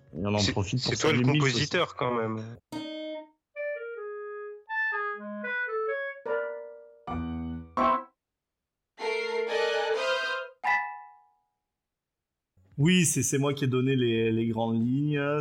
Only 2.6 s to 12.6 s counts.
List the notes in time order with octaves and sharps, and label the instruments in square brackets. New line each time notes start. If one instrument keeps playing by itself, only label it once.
[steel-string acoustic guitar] D#4
[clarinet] D5
A#4
G#4
A5
G#4
G#3
B4
A4
C#5
[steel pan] A#4 B4 D5
[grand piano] E2 F#5 D6
[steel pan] B3 E5 G5 [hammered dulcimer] C4 E4 [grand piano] C#6
[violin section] A3 A4 A#4 C7
A4 A#4 D5 D#5 G#5 F#6
B4 C5 E5 D#6 F6 G6
[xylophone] F#5 G#5 B5 A6 B6 E7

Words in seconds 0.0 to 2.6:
Et on en C'est profite pour c'est toi le aussi. compositeur quand même.